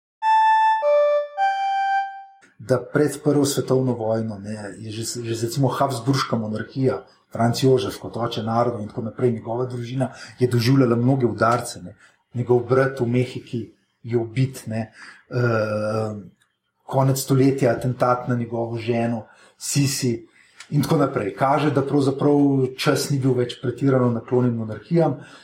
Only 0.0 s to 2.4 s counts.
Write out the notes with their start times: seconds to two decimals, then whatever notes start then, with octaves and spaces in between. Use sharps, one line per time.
0.22 A5
0.82 D5
1.37 G5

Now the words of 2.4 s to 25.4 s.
da pred Prvo svetovno vojno ne, je že, že recimo Habsburška monarhija, Franc Jožef kot oče narodov in tako naprej, njegova družina je doživljala mnoge udarce. Ne. Njegov brat v Mehiki je ubit, ne. Uh, konec stoletja atentat na njegovo ženo, Sisi. In tako naprej. Kaže, da pravzaprav čas ni bil več pretirano naklonjen monarhijam.